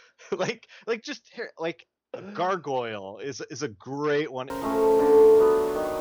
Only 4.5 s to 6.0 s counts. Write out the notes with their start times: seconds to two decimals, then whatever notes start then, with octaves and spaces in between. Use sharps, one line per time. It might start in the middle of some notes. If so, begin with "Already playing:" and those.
Already playing: C#3 A#4 C5
4.62 F3 A3 C#4
4.99 D3
5.38 F#3 B3
5.75 D#3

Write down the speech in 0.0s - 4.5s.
like like just like Gargoyle is is a great one.